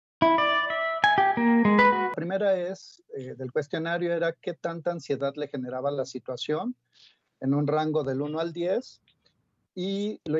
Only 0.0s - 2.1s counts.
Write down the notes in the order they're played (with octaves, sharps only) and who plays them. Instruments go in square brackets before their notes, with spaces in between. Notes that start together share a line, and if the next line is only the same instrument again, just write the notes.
[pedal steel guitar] E4
D5
E5
G#5
G4
A#3
G#3
B4
F#4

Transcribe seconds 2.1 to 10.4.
primera es, eh, del cuestionario era qué tanta ansiedad le generaba la situación en un rango del 1 al 10 y lo